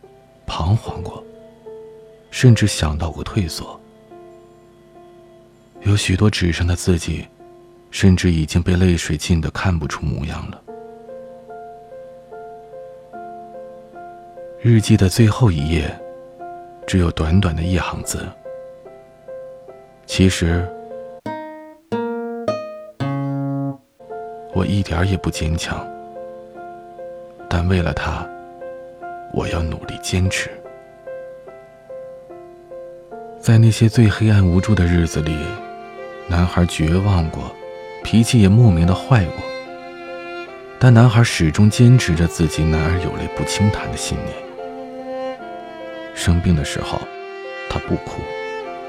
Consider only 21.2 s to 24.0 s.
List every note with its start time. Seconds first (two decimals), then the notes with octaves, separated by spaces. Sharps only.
21.26 D#4
21.92 A#3
22.48 D#5
23.00 C#3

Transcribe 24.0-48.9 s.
我一点也不坚强，但为了他，我要努力坚持。在那些最黑暗无助的日子里，男孩绝望过，脾气也莫名的坏过。但男孩始终坚持着自己男儿有泪不轻弹的信念。生病的时候，他不哭，